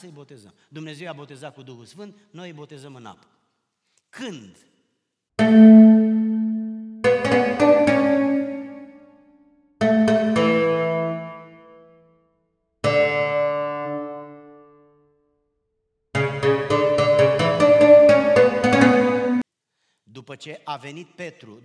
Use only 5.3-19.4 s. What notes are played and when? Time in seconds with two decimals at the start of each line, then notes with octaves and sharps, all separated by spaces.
5.39 A3
7.04 B3
7.25 C#4
7.31 B3
7.60 D4
7.87 C#4
9.81 A3
10.08 A3
10.36 E3
12.84 D3
16.15 C#3
16.43 C#3
16.70 D3
16.98 D3
17.19 C#3
17.39 E3
17.60 D4
17.81 D4
18.09 C#4
18.36 B3
18.64 B3
18.73 C#4
18.81 B3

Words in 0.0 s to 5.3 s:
să-i botezăm. Dumnezeu a botezat cu Duhul Sfânt, noi îi botezăm în apă. Când?